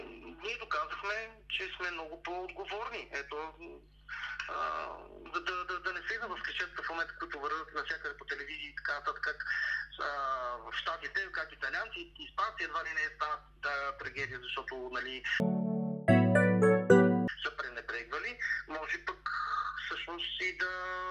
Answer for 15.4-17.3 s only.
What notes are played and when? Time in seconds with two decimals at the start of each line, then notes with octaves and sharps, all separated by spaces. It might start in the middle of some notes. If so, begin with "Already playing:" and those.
Already playing: D3 F#3 A3
16.08 A2 F#3 B3 C#5 E5
16.35 B4 D5
16.62 A4 C#5
16.90 A2 F#3 B3 G4 B4